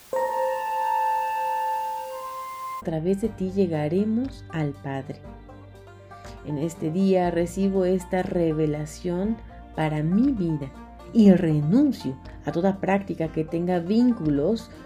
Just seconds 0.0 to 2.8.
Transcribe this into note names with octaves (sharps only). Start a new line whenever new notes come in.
C5 A5 A#5
C6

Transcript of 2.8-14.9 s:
través de ti llegaremos al Padre. En este día recibo esta revelación para mi vida y renuncio a toda práctica que tenga vínculos